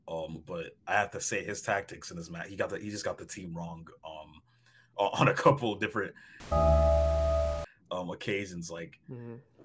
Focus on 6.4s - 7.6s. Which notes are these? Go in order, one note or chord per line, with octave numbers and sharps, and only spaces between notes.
D2 D#3 D5 E5 G#5 D#6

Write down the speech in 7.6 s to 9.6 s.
um occasions. Like, mm-hmm.